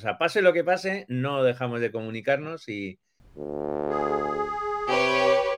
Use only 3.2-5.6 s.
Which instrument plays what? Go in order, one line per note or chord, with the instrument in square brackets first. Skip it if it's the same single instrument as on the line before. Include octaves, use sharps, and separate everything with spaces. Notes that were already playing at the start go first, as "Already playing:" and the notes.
[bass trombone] D2
[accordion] G#4
[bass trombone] C3 [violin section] G4 B4 C#5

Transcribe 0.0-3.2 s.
O sea, pase lo que pase, no dejamos de comunicarnos y,